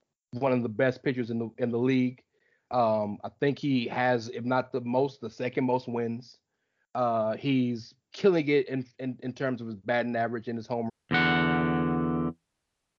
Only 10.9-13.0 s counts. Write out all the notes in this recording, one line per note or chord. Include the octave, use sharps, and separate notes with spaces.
E2 D3 F#5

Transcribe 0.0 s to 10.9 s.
one of the best pitchers in the in the league. Um, I think he has, if not the most, the second most wins. Uh, he's killing it in, in in terms of his batting average and his home